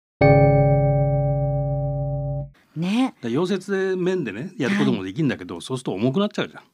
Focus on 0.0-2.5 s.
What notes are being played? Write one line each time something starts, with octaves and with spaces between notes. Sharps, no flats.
G#1 C#3 D5 G5 C#7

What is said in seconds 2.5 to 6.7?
うね。で溶接で面でねやることもできるんだけど、そうすると重くなっちゃうじゃん。